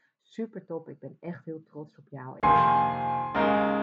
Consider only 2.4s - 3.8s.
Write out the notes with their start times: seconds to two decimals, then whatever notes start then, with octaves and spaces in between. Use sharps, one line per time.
2.43 F2 C3 D#3 A#3 G#5 C6
3.35 D#2 C#3 G#3 D#4 A#4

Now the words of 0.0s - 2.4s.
Super top. Ik ben echt heel trots op jou.